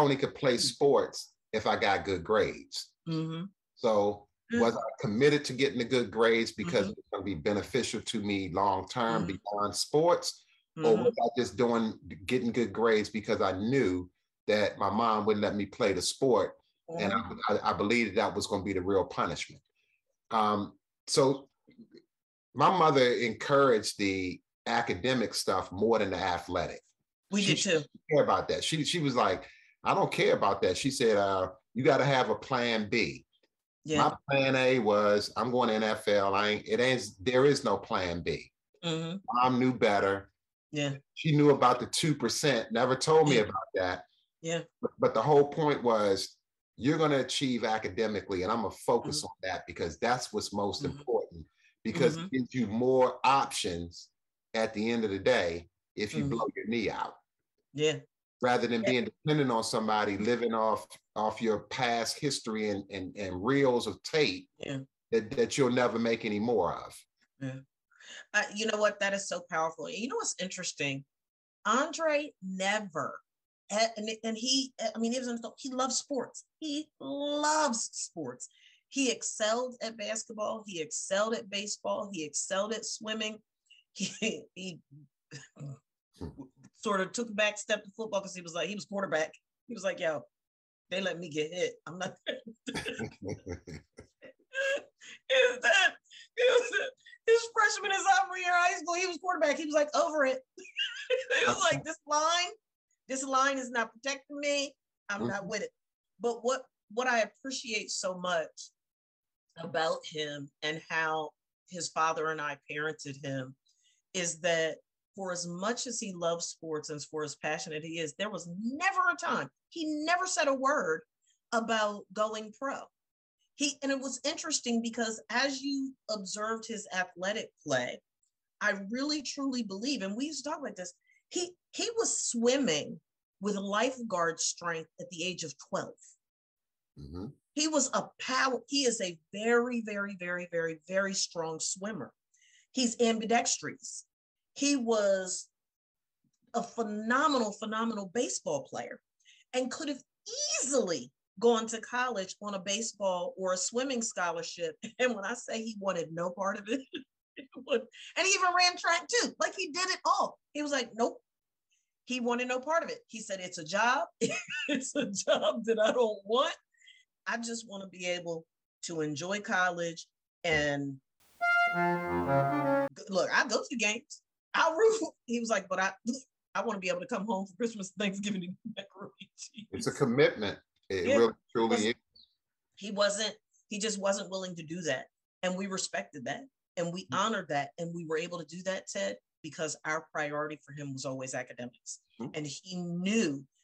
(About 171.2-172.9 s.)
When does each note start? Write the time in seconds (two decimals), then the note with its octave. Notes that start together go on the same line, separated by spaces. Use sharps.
171.42 F5
171.74 F3
172.05 F2
172.25 C#3
172.51 D4
172.64 C#4